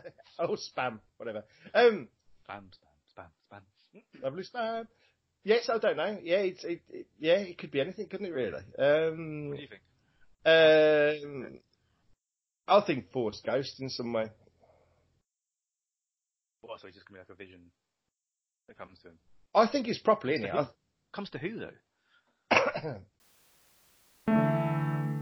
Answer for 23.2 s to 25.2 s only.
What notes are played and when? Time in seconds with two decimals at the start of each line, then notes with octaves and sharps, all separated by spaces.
24.28 D3 E3 A3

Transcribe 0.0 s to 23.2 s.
oh, spam, whatever. Um, Spam, spam, spam, spam. Lovely spam. Yes, I don't know. Yeah, it's it, it, yeah, it could be anything, couldn't it? Really. Um, What do you think? um, I think Force Ghost in some way. Well, so it's just gonna be like a vision that comes to him. I think it's properly in it. Comes to who though?